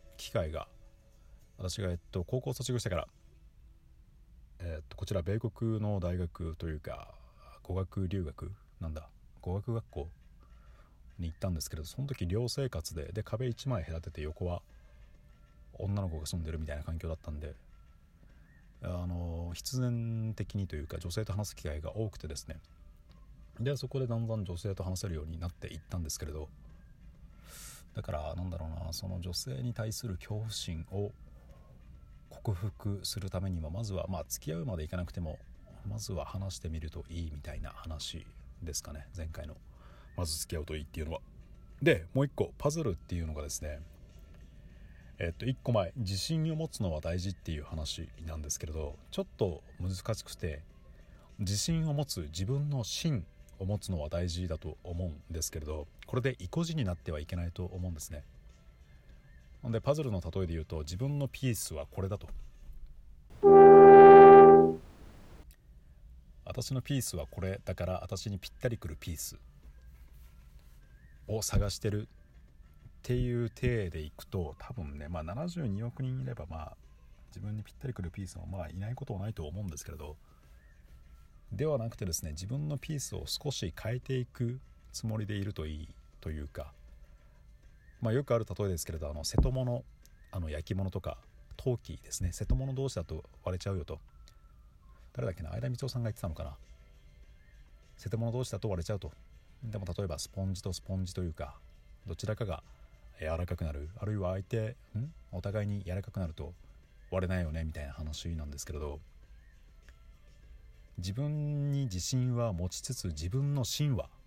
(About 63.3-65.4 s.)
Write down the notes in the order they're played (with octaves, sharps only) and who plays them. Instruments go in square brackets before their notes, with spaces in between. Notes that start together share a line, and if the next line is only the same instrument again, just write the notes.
[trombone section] E2 G4